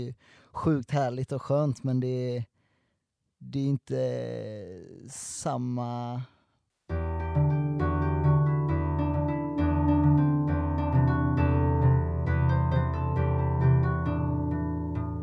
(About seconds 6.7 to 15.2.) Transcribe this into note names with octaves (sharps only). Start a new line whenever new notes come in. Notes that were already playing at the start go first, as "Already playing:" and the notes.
E2 G4
G4
D3
G4
E2 F#4
G4
D3 F#4
E4
E2 E4
D4
D3
E4
E2 D4
D4
D3
C4
E2 C4
D4
C3 E3
F#4
E2 A4
C3 E3
E2 B4
C5
C3 E3 C5
A4
E2 G4
E4
C3 E3 G4
F#4
A2 D4
E3
A2